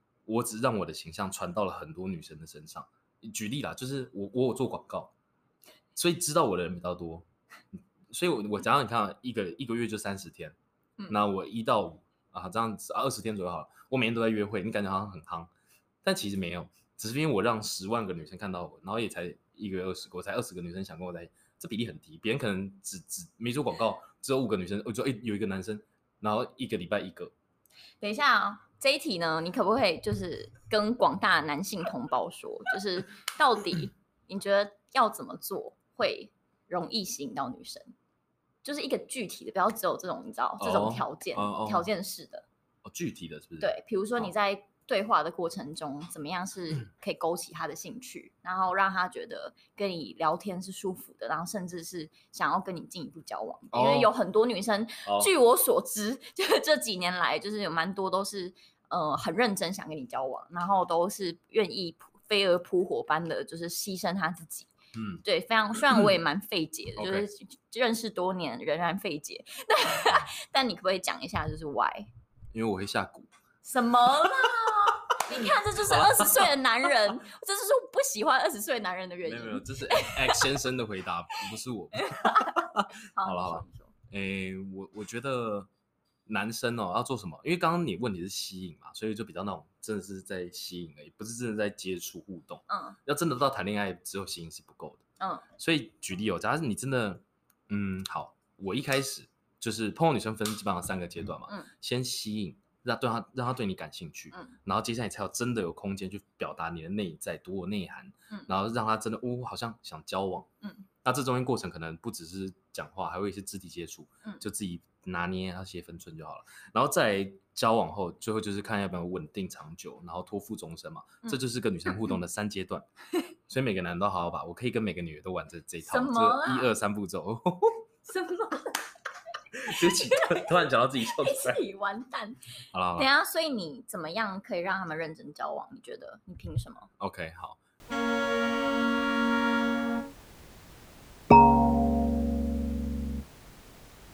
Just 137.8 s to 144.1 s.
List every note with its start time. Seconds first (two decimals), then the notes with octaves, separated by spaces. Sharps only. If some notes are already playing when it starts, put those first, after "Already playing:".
137.90 A#3 C#4 A#4
141.30 C#2 C#3 A#3 G#4 A#5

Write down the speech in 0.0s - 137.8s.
我只让我的形象传到了很多女生的身上。举例啦，就是我我有做广告，所以知道我的人比较多。所以我我假如你看一个一个月就三十天，那我一到五。啊，这样子二十天左右好了。我每天都在约会，你感觉好像很夯，但其实没有，只是因为我让十万个女生看到我，然后也才一个月二十个，我才二十个女生想跟我在一起，这比例很低。别人可能只只没做广告，只有五个女生，我就有一个男生，然后一个礼拜一个。等一下啊，这一题呢，你可不可以就是跟广大男性同胞说，就是到底你觉得要怎么做会容易吸引到女生？就是一个具体的，不要只有这种你知道这种条件条件式的哦，具体的是不是？对，比如说你在对话的过程中，怎么样是可以勾起他的兴趣，然后让他觉得跟你聊天是舒服的，然后甚至是想要跟你进一步交往。因为有很多女生，据我所知，就是这几年来，就是有蛮多都是呃很认真想跟你交往，然后都是愿意飞蛾扑火般的就是牺牲他自己。嗯，对，非常，虽然我也 蛮费解的，就是认识多年仍然费解。但你可不可以讲一下，就是 why？因为我会下蛊。什么啦？你看，这就是二十岁的男人，这就是我不喜欢二十岁男人的原因。没有，没有，这是 X 先生的回答，不是我。好了好了，哎，我我觉得。男生哦，要做什么？因为刚刚你问题是吸引嘛，所以就比较那种真的是在吸引而已，不是真的在接触互动。嗯，要真的到谈恋爱，只有吸引是不够的。嗯，所以举例哦，假如你真的，嗯，好，我一开始就是碰到女生分基本上三个阶段嘛。嗯，先吸引，让对他让他对你感兴趣。嗯，然后接下来才有真的有空间去表达你的内在多有内涵。嗯，然后让他真的哦，好像想交往。嗯。那这中间过程可能不只是讲话，还会一些肢体接触，嗯，就自己拿捏那些分寸就好了。然后再交往后，最后就是看要不要稳定长久，然后托付终身嘛。嗯、这就是跟女生互动的 三阶段。嗯、所以每个男人都好好把，我可以跟每个女人都玩这这一套，这一二三步骤。什么？对不起，突然讲到自己笑出来，完蛋。好了等下，所以你怎么样可以让他们认真交往？你觉得你凭什么？OK，好，